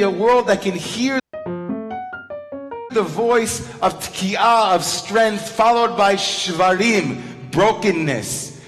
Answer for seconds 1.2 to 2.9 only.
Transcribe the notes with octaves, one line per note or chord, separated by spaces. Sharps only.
D#5
F3
A3
F#5
F6
D5
C#4
A#4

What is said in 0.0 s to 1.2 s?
a world that can hear